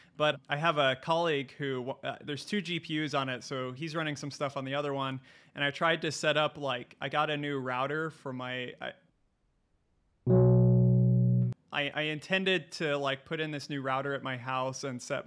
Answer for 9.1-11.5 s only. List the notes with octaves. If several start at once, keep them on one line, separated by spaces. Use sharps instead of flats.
B2 F#3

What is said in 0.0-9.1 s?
But I have a colleague who, uh, there's two GPUs on it. So he's running some stuff on the other one. And I tried to set up, like, I got a new router for my. I,